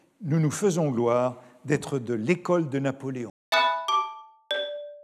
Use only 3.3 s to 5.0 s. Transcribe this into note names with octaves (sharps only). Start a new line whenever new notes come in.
E5 G#5 B5 D#6 F#6
A5 D6
D5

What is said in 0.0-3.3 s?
nous nous faisons gloire d'être de l'école de Napoléon.